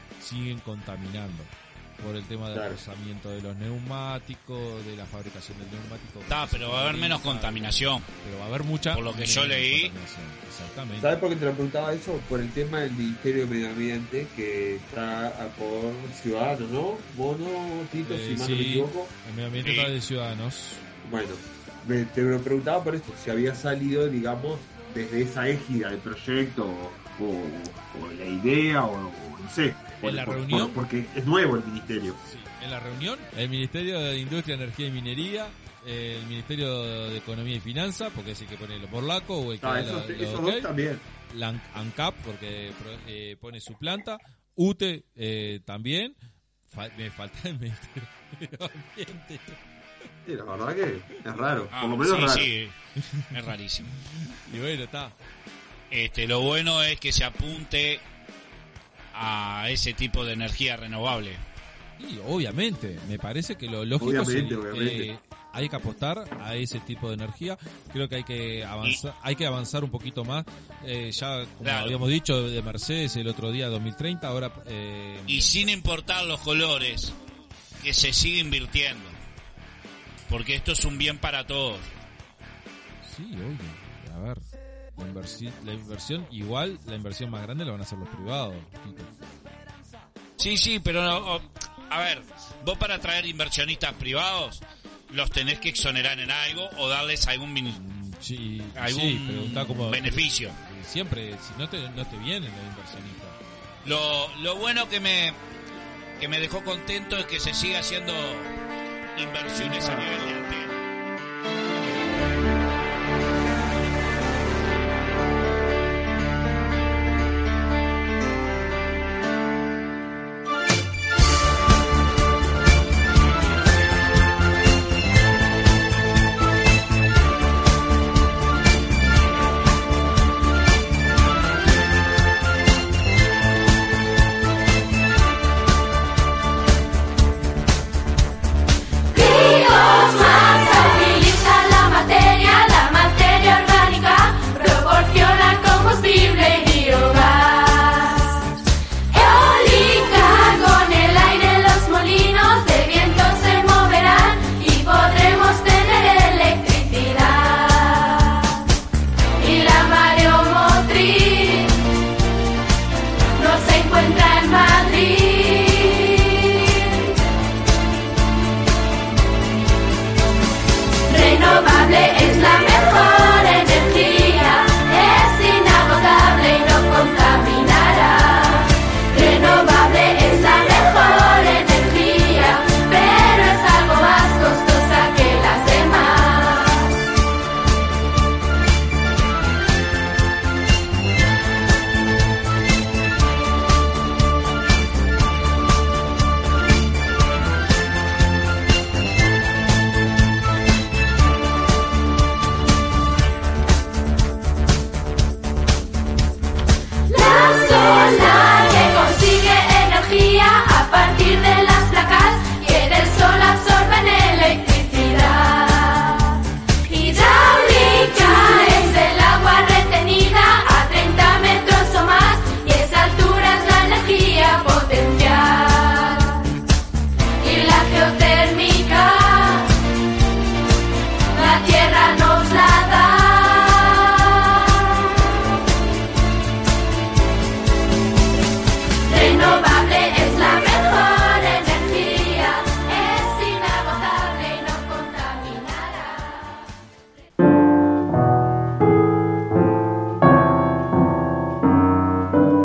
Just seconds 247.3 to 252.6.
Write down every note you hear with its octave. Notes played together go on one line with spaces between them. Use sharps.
G2 D3 F3
E2 B2
A2 E3 G#4
A2 F3
E2 C3 F3 C#5
E2 C3 F3
F#2 D#3
G2 D#3 B4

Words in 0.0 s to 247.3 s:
siguen contaminando por el tema del Claro. rozamiento de los neumáticos, de la fabricación del neumático. Está, pero va a haber menos contaminación. Pero va a haber mucha Por lo que yo leí. Exactamente. ¿Sabes por qué te lo preguntaba eso? Por el tema del Ministerio de Medio Ambiente que está a por Ciudadanos, ¿no? Mono, Tito, Eh, si mal no me equivoco. El medio ambiente Sí. está de ciudadanos. Bueno, me- te lo preguntaba por eso, si había salido, digamos, desde esa égida del proyecto o, o- o la idea o, o no sé. En la reunión- porque es nuevo el ministerio. Sí, en la reunión, el Ministerio de Industria, Energía y Minería, el Ministerio de Economía y Finanzas, porque es el que pone lo porlaco, o el que Ah, esos, la- esos dos también. la An- ANCAP, porque eh, pone su planta, UTE eh, también, Fa- me falta el medio ambiente. Sí, la verdad que es raro. Ah, por lo menos sí, raro. sí, es rarísimo. Y bueno, está. Este, lo bueno es que se apunte a ese tipo de energía renovable. Y obviamente, me parece que lo lógico Obviamente, sería- obviamente. eh, hay que apostar a ese tipo de energía. Creo que hay que avanzar, hay que avanzar un poquito más. Eh, ya, como Claro. habíamos dicho, de Mercedes el otro día 2030, ahora eh, Y sin importar los colores, que se siga invirtiendo. Porque esto es un bien para todos. sí, oye, a ver, la inversión, la inversión igual, la inversión más grande la van a hacer los privados. Sí, sí, pero no, a ver, vos para traer inversionistas privados los tenés que exonerar en algo o darles algún Sí, algún sí, como beneficio. siempre, si no te, no te vienen los inversionistas. Lo, lo bueno que me que me dejó contento es que se siga haciendo inversiones a nivel de.